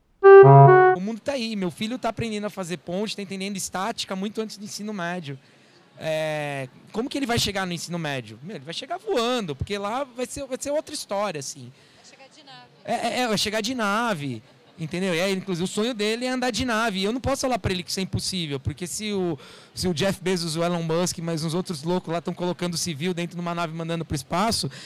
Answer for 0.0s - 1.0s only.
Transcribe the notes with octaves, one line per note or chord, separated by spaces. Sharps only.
G4
C#3
F#4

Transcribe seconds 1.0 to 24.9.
O mundo tá aí. Meu filho tá aprendendo a fazer ponte, tá entendendo estática muito antes do ensino médio. É, como que ele vai chegar no ensino médio? Meu, ele vai chegar voando, porque lá vai ser, vai ser outra história, assim. Vai chegar de nave. É, é, é vai chegar de nave. Entendeu? E aí, inclusive, o sonho dele é andar de nave. Eu não posso falar para ele que isso é impossível, porque se o, se o Jeff Bezos, o Elon Musk, mas uns outros loucos lá estão colocando civil dentro de uma nave mandando para o espaço,